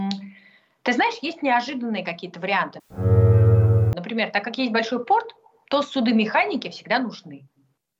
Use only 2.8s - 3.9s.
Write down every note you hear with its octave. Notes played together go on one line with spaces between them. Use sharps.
F#2 A2